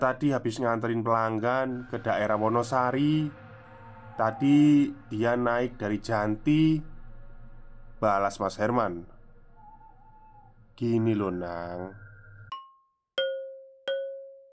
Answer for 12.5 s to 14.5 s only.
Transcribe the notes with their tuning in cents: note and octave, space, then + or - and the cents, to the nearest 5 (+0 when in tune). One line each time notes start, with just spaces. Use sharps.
C6 +45
C5 +40
C#5 -35